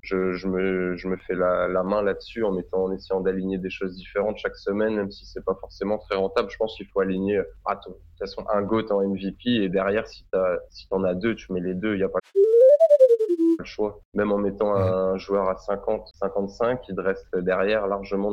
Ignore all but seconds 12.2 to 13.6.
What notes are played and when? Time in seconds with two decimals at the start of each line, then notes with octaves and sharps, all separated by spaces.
12.35 G4
12.44 A4
12.53 A#4
12.61 C5
12.69 D5
12.80 E5
12.90 D5
13.00 C5
13.09 A#4
13.19 A4
13.29 F4
13.38 E4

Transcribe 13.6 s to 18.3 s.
le choix même en mettant un joueur à 50 55 il te reste derrière largement